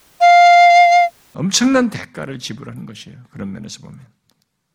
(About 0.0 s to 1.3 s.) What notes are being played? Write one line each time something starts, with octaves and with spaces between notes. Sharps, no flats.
F5